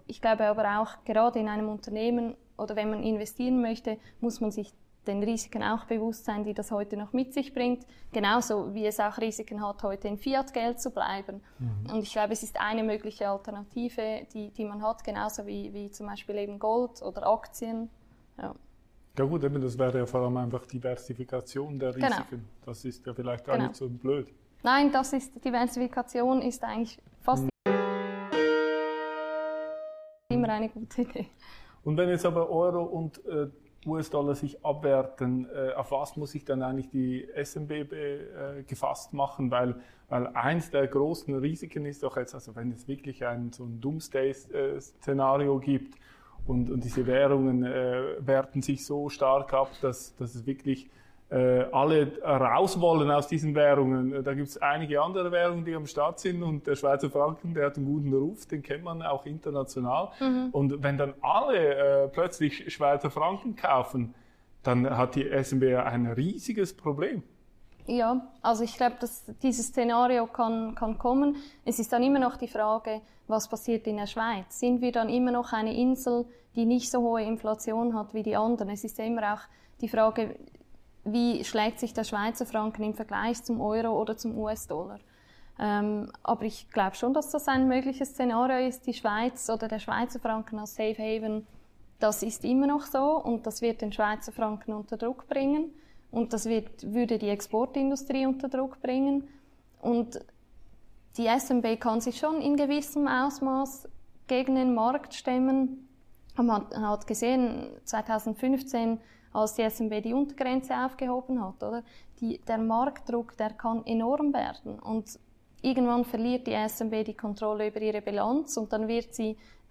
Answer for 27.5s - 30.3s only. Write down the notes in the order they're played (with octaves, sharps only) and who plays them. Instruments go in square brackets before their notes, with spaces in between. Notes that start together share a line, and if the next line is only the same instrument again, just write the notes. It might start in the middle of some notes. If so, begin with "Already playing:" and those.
[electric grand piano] G3 G#4 B4
[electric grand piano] D#4 A#4 [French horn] D#5